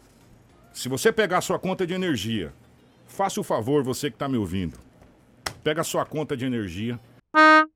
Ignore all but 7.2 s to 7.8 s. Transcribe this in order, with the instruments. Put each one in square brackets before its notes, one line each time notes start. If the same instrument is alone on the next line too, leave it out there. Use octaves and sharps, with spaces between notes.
[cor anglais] D#4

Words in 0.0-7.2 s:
Se você pegar a sua conta de energia, faça o favor, você que está me ouvindo, pega sua conta de energia